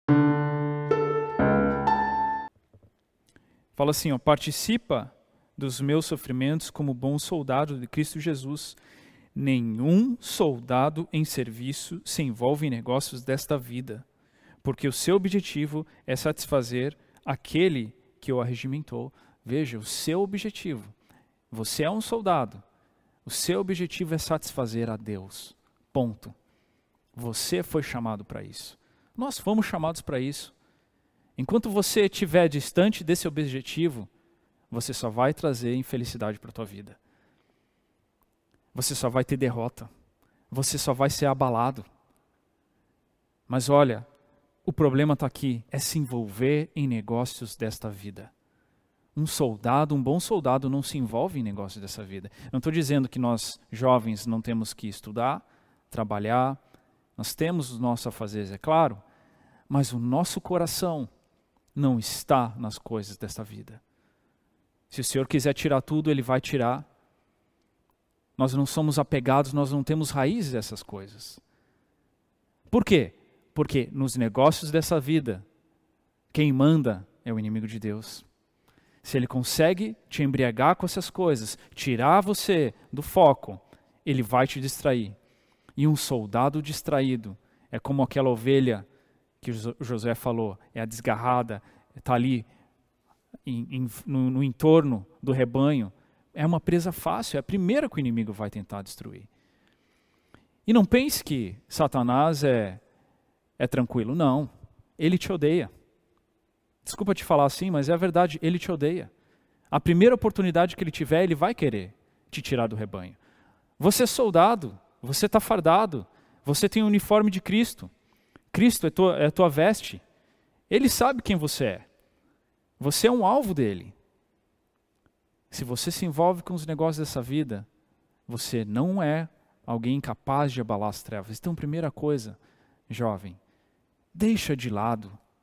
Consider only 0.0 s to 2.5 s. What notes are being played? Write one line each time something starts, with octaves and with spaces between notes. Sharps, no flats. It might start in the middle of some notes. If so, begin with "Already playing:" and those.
D3
A4
C#2
A5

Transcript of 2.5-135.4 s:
Fala assim, ó, participa dos meus sofrimentos como bom soldado de Cristo Jesus Nenhum soldado em serviço se envolve em negócios desta vida, porque o seu objetivo é satisfazer aquele que o arregimentou. Veja, o seu objetivo. Você é um soldado. O seu objetivo é satisfazer a Deus. Ponto. Você foi chamado para isso. Nós fomos chamados para isso. Enquanto você estiver distante desse objetivo, você só vai trazer infelicidade para a tua vida você só vai ter derrota. Você só vai ser abalado. Mas olha, o problema está aqui, é se envolver em negócios desta vida. Um soldado, um bom soldado, não se envolve em negócios dessa vida. Não estou dizendo que nós, jovens, não temos que estudar, trabalhar, nós temos os nossos afazeres, é claro, mas o nosso coração não está nas coisas desta vida. Se o Senhor quiser tirar tudo, Ele vai tirar, nós não somos apegados, nós não temos raízes dessas coisas. Por quê? Porque nos negócios dessa vida, quem manda é o inimigo de Deus. Se ele consegue te embriagar com essas coisas, tirar você do foco, ele vai te distrair. E um soldado distraído é como aquela ovelha que José falou, é a desgarrada, está ali em, em, no, no entorno do rebanho, é uma presa fácil, é a primeira que o inimigo vai tentar destruir. E não pense que Satanás é, é tranquilo. Não. Ele te odeia. Desculpa te falar assim, mas é a verdade, ele te odeia. A primeira oportunidade que ele tiver, ele vai querer te tirar do rebanho. Você é soldado, você está fardado, você tem o uniforme de Cristo. Cristo é tua, é tua veste. Ele sabe quem você é. Você é um alvo dele. Se você se envolve com os negócios dessa vida, você não é alguém capaz de abalar as trevas. Então, primeira coisa, jovem, deixa de lado,